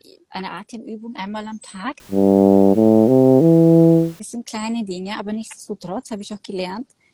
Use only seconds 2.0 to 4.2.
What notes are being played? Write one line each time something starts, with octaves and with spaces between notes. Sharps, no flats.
G2
A2
C3
E3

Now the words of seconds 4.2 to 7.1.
Es sind kleine Dinge, aber nichtsdestotrotz habe ich auch gelernt,